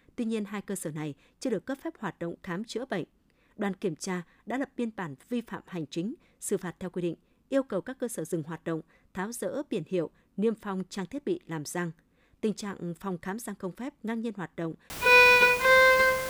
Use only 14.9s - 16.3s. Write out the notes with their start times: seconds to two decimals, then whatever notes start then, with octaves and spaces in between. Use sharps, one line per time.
15.04 B4
15.62 C5